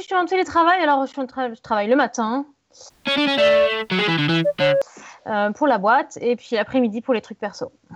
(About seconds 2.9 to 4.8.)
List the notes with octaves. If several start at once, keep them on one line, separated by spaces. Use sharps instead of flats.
C#4
D4
C#4
A3 D5
F#3
G#3
E3
D3
E3
D5
D3 C#5